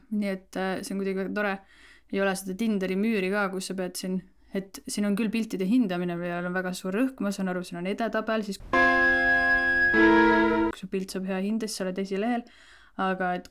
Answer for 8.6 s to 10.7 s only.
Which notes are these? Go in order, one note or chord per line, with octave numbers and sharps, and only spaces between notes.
C4 F4 C6 G#6
A3 E4 A#4